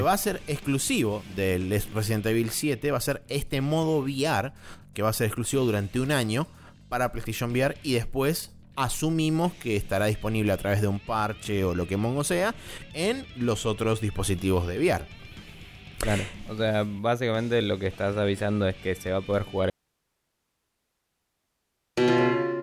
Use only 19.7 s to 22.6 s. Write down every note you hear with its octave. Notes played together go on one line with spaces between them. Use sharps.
B2
F4
C#3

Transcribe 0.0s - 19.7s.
va a ser exclusivo del Resident Evil 7 va a ser este modo VR, que va a ser exclusivo durante un año para PlayStation VR y después asumimos que estará disponible a través de un parche o lo que mongo sea en los otros dispositivos de VR. Claro, o sea, básicamente lo que estás avisando es que se va a poder jugar